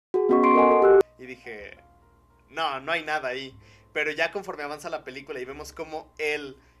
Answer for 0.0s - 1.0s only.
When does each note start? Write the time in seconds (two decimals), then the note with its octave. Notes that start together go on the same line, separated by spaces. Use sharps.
0.14 F#4 G#4
0.29 B3 C#4 F#4 D#5 C#6
0.43 C6 C7 D7
0.55 A4 A#4 D#5 F#5 G#5
0.69 F#4 A4
0.82 G4 E6 F#6